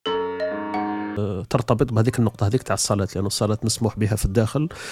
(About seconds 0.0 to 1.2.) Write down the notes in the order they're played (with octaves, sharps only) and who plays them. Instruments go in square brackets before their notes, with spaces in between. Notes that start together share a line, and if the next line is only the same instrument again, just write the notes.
[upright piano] F#2 [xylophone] A4
[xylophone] D#5
[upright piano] G#2
[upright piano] G#2 [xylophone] F#5